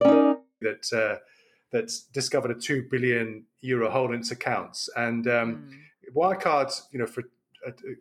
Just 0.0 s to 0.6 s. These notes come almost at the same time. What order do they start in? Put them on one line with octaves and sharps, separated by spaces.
D5 C#4 D#4 A#4